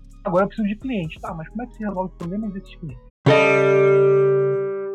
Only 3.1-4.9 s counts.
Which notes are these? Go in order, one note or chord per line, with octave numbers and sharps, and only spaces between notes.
C#3 G3 A4 D#5